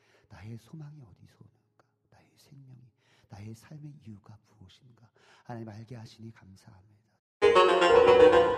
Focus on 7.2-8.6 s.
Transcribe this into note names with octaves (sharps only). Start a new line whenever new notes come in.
G#3 A#4
F#3
F3
F3
A#4
F#3 B4
F#3 B4
D#3 B4
F3 B4